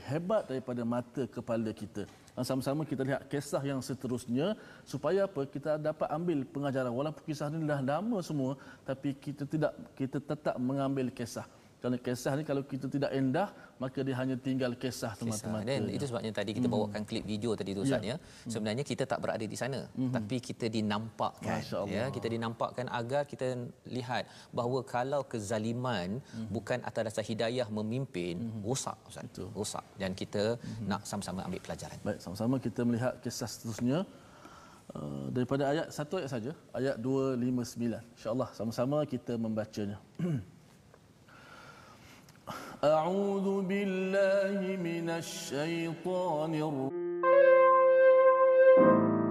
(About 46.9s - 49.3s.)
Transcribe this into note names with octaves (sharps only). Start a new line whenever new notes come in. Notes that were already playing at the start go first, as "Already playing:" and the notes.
Already playing: F3
C5
C#5
C5
A2 E3 G3 B3 D#4